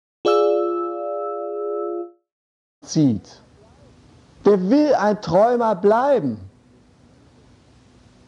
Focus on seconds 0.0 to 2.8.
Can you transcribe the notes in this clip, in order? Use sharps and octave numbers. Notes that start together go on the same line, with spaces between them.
F4 G#4 D5 F5 E6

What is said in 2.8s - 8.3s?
zieht. Der will ein Träumer bleiben.